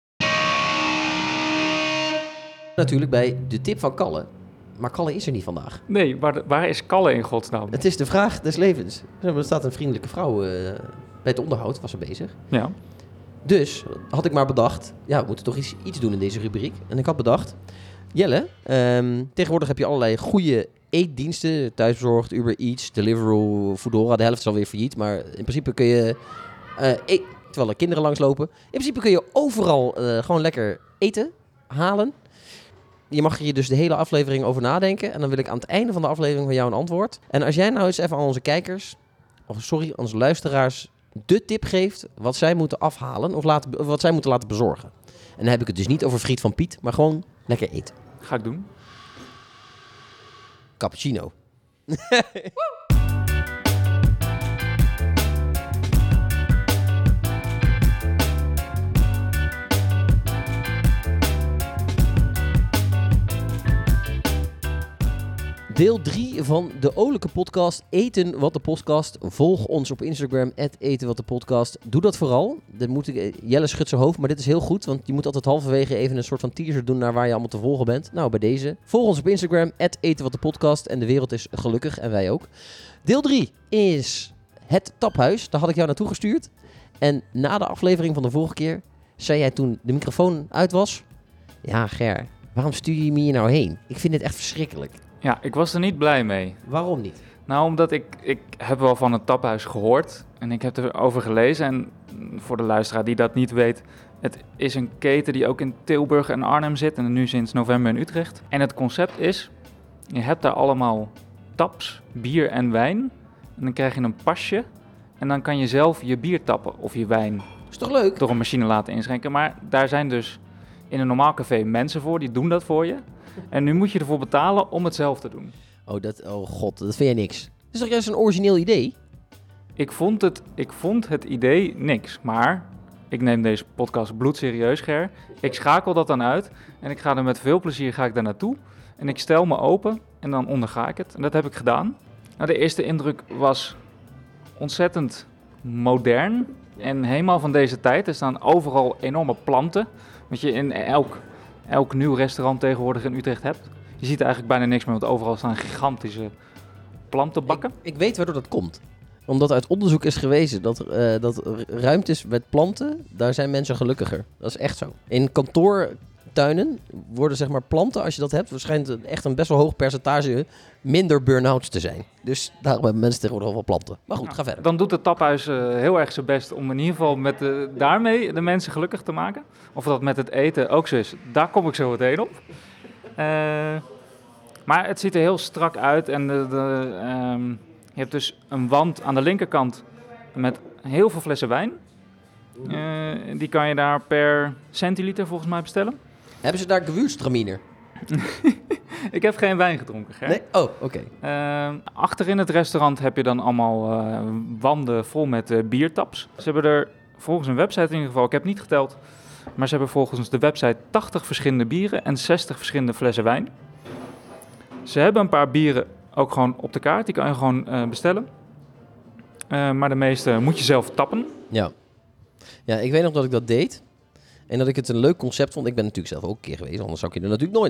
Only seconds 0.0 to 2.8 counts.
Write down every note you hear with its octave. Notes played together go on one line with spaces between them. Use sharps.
D#4 C#5